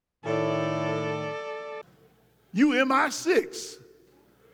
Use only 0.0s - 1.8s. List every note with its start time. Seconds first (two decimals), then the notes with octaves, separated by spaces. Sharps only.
0.25 A2 D#3 A4 D5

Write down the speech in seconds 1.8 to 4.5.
You MI6.